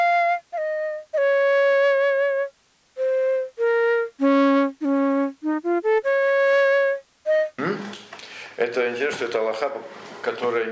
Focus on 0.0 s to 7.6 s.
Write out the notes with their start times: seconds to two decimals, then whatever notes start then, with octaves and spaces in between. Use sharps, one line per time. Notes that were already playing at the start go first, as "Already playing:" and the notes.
Already playing: F5
0.53 F5
0.58 D#5
1.14 D#5
1.18 C#5
2.98 C5
3.59 A#4
4.20 C#4
4.81 D#4
4.85 C#4
5.43 D#4
5.64 F4
5.84 A4
6.04 C#5
7.26 D#5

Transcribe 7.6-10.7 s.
Это интересно, что это Аллаха, которая